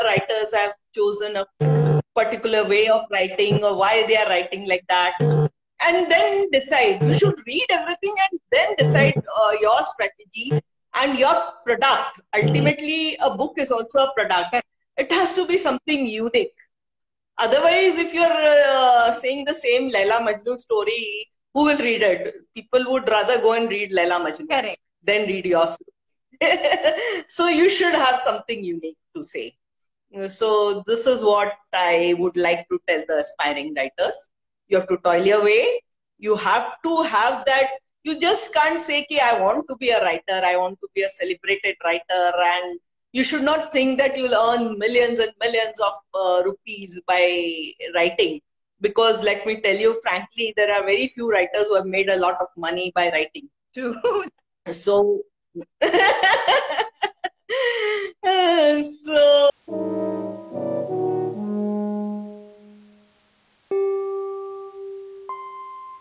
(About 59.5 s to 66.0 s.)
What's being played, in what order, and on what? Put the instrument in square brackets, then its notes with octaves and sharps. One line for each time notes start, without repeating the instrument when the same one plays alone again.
[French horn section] A2 G3 D#4 E4 A4 D#5
A2 C#3 F#3 B3 E4 D5
A#2 D#3 F#4
G#3
[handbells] G4
C6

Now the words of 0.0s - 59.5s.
writers have chosen a particular way of writing or why they are writing like that and then decide. You should read everything and then decide uh, your strategy and your product. Ultimately, a book is also a product. It has to be something unique. Otherwise, if you're uh, saying the same Laila Majnu story, who will read it? People would rather go and read Laila Majnu Correct. than read your story. so you should have something unique to say. So this is what I would like to tell the aspiring writers you have to toil your way. You have to have that. You just can't say okay, i want to be a writer. I want to be a celebrated writer. And you should not think that you'll earn millions and millions of uh, rupees by writing. Because let me tell you frankly there are very few writers who have made a lot of money by writing. True. So so